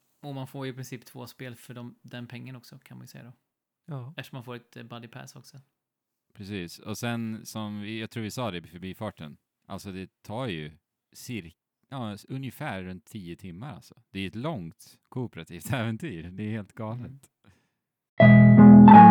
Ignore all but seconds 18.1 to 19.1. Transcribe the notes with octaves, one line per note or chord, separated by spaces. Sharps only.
E2 B2 G#3 E5
E2 B2 G#3
A5
A2 F#3 A3 G#5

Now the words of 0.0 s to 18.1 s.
Och man får ju i princip två spel för de, den pengen också, kan man ju säga då. Ja. Eftersom man får ett eh, buddy pass också. Precis. Och sen som vi, jag tror vi sa det i förbifarten. Alltså det tar ju cirka, ja, ungefär runt tio timmar alltså. Det är ett långt kooperativt äventyr. Det är helt galet. Mm.